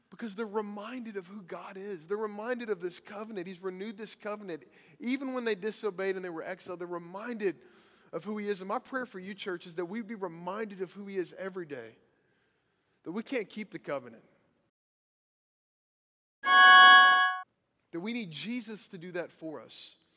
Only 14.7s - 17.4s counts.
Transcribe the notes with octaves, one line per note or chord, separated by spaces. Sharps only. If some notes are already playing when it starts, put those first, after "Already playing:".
F#5 C#6 G#6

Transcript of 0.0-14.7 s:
Because they're reminded of who God is. They're reminded of this covenant. He's renewed this covenant. Even when they disobeyed and they were exiled, they're reminded of who He is. And my prayer for you, church, is that we be reminded of who He is every day. That we can't keep the covenant,